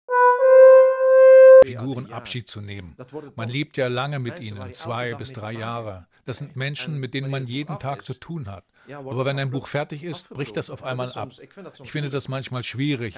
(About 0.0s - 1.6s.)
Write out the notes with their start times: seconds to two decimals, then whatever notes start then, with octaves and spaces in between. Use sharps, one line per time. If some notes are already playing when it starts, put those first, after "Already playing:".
0.10 B4
0.40 C5
0.98 C5